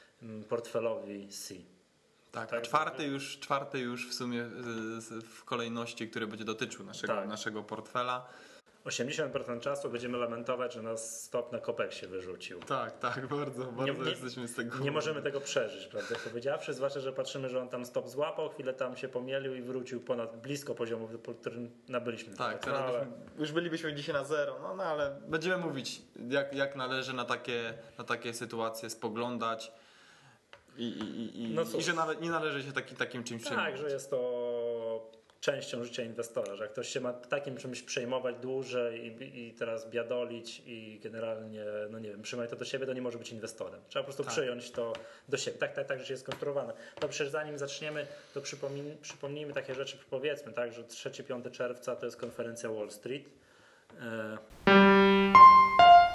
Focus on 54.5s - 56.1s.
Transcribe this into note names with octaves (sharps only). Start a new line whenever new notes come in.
G3
C6
F5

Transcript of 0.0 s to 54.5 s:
mm, portfelowi C. Tak, tak czwarty już, czwarty już w sumie w kolejności, który będzie dotyczył naszego, tak. naszego portfela. 80% czasu będziemy lamentować, że nas stop na kopek się wyrzucił. Tak, tak, bardzo, bardzo nie, jesteśmy z tego. Nie możemy tego przeżyć, prawdę powiedziawszy, zwłaszcza, że patrzymy, że on tam stop złapał, chwilę tam się pomielił i wrócił ponad blisko poziomu, po którym nabyliśmy. Tak, ale... już bylibyśmy dzisiaj na zero, no, no ale będziemy mówić, jak, jak należy na takie, na takie sytuacje spoglądać. I, i, i, no i że nie należy się taki, takim czymś Tak, że jest to częścią życia inwestora, że jak ktoś się ma takim czymś przejmować dłużej i, i teraz biadolić i generalnie, no nie wiem, trzymać to do siebie, to nie może być inwestorem. Trzeba po prostu tak. przyjąć to do siebie. Tak, tak, tak, że jest skonstruowane. To przecież zanim zaczniemy, to przypomnij, przypomnijmy takie rzeczy, powiedzmy, tak, że 3-5 czerwca to jest konferencja Wall Street. Yy,